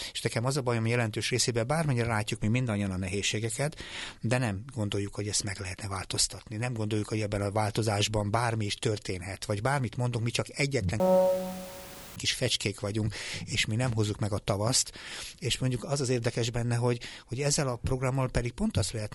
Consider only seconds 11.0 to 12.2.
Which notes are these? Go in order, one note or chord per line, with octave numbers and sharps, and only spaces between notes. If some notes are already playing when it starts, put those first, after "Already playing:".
Already playing: F#3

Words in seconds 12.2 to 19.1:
kis fecskék vagyunk, és mi nem hozzuk meg a tavaszt. És mondjuk az az érdekes benne, hogy, hogy ezzel a programmal pedig pont azt lehet